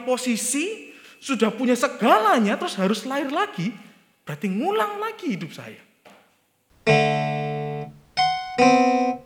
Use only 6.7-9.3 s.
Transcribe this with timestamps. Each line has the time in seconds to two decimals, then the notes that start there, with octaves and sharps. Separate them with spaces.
6.87 D3 A3
8.17 F#5 C6
8.59 B3 C4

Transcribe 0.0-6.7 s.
posisi, sudah punya segalanya, terus harus lahir lagi. Berarti ngulang lagi hidup saya.